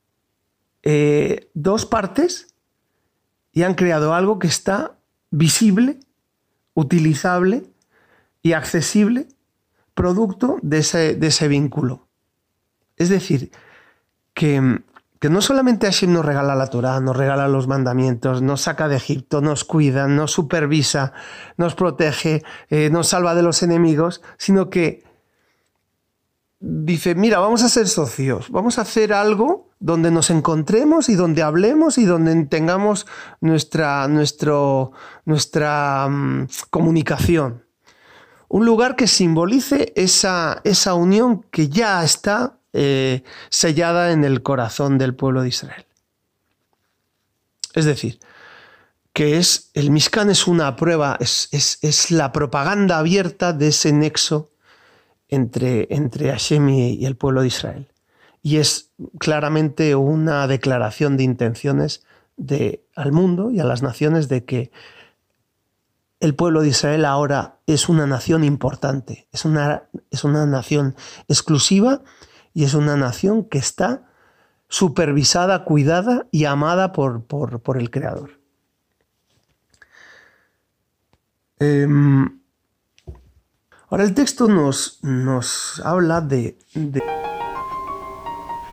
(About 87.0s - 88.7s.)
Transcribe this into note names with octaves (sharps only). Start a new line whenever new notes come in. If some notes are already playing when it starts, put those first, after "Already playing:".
Already playing: A#4 G#5
G5
G#5
A#5
C6
C6
C#6
C6
A#5
A#5